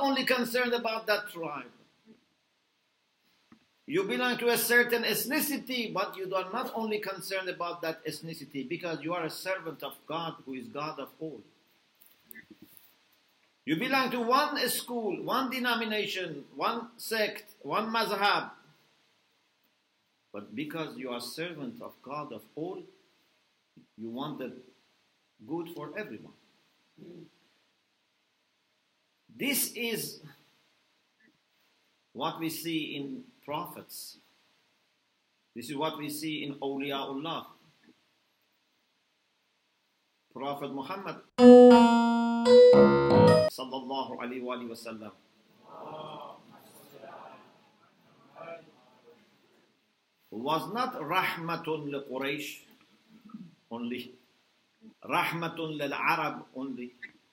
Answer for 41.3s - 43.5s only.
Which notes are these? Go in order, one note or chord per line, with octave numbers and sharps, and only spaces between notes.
B3
A#3
B4
C#2
A1
D#5